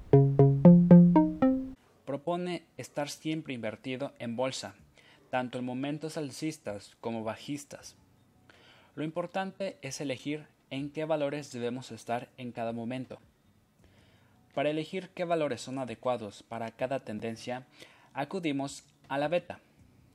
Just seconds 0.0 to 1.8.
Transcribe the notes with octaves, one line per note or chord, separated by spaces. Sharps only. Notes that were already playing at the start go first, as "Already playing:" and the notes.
C#3
C#3
F3
F3
D#4
C4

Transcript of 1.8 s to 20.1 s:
propone estar siempre invertido en bolsa, tanto en momentos alcistas como bajistas. Lo importante es elegir en qué valores debemos estar en cada momento. Para elegir qué valores son adecuados para cada tendencia, acudimos a la beta.